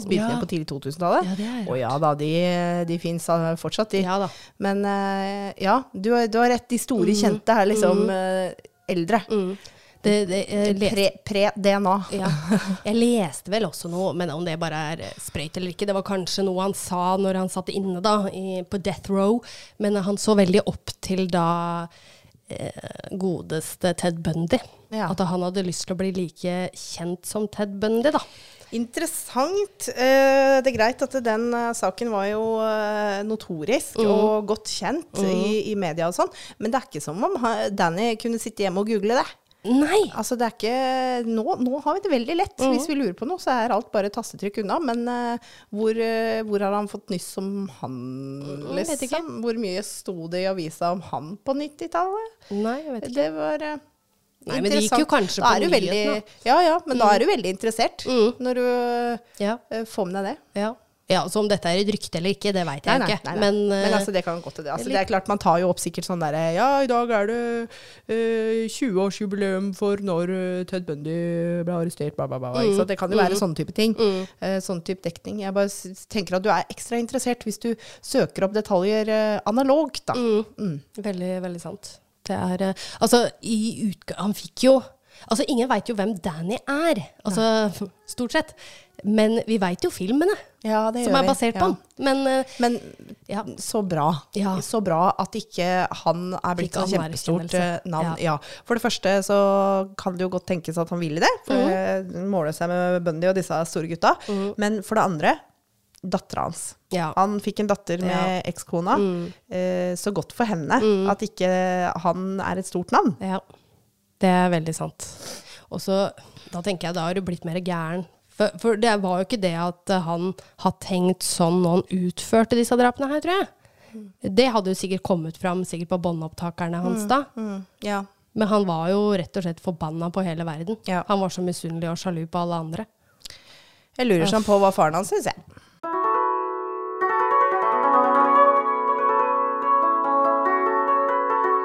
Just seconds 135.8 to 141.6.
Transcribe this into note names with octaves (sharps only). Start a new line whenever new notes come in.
E4
F#4
A4
B4
F#4
A4
B4
C#5
B4
F#4
A3
B3
C#4
B3
B3
C#4
B4 C#5
C#5
C#5
C#5
B4
A4
B4
C#5
E4
C#4
E4
F#4
A4
C#5
B4
A4
F#4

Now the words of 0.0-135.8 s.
Så begynte Ja. på tidlig 2000-tallet. Ja, Å ja da, de, de fins fortsatt, de. Ja da. Men uh, ja, du, du har rett. De store kjente er liksom eh, eldre. Mm. Leste, Pre- Pre-DNA. ja. jeg leste vel også noe, men om det bare er eh, sprøyt eller ikke, det var kanskje noe han sa når han satt inne da, i, på death row, men han så veldig opp til da eh, godeste Ted Bundy. Ja. At han hadde lyst til å bli like kjent som Ted Bundy, da. Interessant. Eh, det er greit at den saken var jo notorisk Mm. og godt kjent i, i media og sånn, men det er ikke som om Danny kunne sitte hjemme og google det. Nei! Altså det er ikke, nå, nå har vi det veldig lett. Mm. Hvis vi lurer på noe, så er alt bare tastetrykk unna. Men uh, hvor, uh, hvor har han fått nyss om han, Jeg vet ikke. liksom? Hvor mye sto det i avisa om han på 90-tallet? Nei, jeg vet ikke. Det var Uh, Nei, men det gikk jo kanskje på nyhetene. Ja ja, men da er du veldig interessert Mm. når du Ja, får med deg det. ja. Ja, Så om dette er et rykte eller ikke, det veit jeg jo ikke. Men, Men eh, altså, det kan gå til det. Altså, det er klart, man tar jo opp sikkert sånn derre Ja, i dag er det uh, 20-årsjubileum for når eh, Ted Bundy ble arrestert, bla, bla, bla. Mm. Det kan jo være sånne type ting. Eh, sånn type dekning. Jeg bare tenker at du er ekstra interessert hvis du søker opp detaljer uh, analogt, da. Mm. Veldig, veldig sant. Det er eh, Altså, i utgang... Han fikk jo Altså, ingen veit jo hvem Danny er. Altså, stort sett. Men vi veit jo filmene Ja, det som er vi. basert på Ja. han. Men eh, Men ja. så bra. Ja. Så bra at ikke han er blitt et kjempestort eh, navn. Ja. Ja. For det første så kan det jo godt tenkes at han ville det, for mm. å måle seg med Bundy og disse store gutta. Men for det andre, dattera hans. Ja. Han fikk en datter med ekskona. Eh, så godt for henne at ikke han er et stort navn. Ja, det er veldig sant. Og så, da tenker jeg, da har du blitt mer gæren For, for det var jo ikke det at han har tenkt sånn når han utførte disse drapene her, tror jeg. Det hadde jo sikkert kommet fram sikkert på båndopptakerne hans da. Mm, ja. Men han var jo rett og slett forbanna på hele verden. Ja. Han var så misunnelig og sjalu på alle andre. Jeg lurer sånn på hva faren hans syns, jeg.